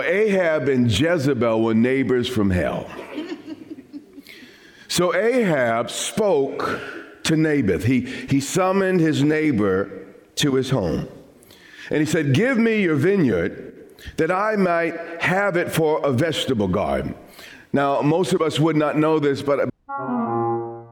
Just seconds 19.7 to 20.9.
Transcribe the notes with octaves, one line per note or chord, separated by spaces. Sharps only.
C#4
C3
B3
A#3
A#2